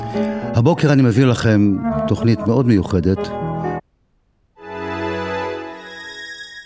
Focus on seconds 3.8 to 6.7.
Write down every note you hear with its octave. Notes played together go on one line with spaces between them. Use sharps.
F#2 E4 G#4 B4 A5
G#6 A#6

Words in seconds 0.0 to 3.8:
הבוקר אני מביא לכם תוכנית מאוד מיוחדת,